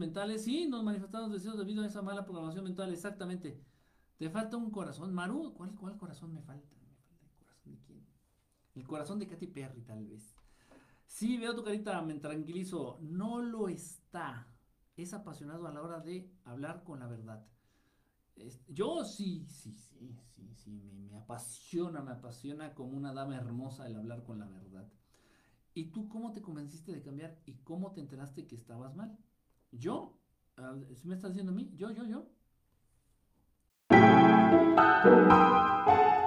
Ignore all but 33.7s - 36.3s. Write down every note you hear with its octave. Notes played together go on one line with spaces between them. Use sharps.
A2 C3 F#3 G#4 G5 B6
E4
F#5 A5 D#6 E6 F#6 G6
F#3 A#3 B3 D#4 F#4 G#4
G5 B5 C6 D#6 E6
G#4 F#5 A5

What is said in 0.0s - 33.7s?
mentales. Sí, nos manifestamos deseos debido a esa mala programación mental, exactamente. Te falta un corazón. Maru, ¿cuál, cuál corazón me falta? ¿Me falta el corazón de quién? El corazón de Katy Perry, tal vez. Sí, veo tu carita, me tranquilizo. No lo está. Es apasionado a la hora de hablar con la verdad. Yo sí, sí, sí, sí, sí, me, me apasiona, me apasiona como una dama hermosa el hablar con la verdad. ¿Y tú cómo te convenciste de cambiar y cómo te enteraste que estabas mal? Yo, me estás diciendo a mí, yo, yo, yo.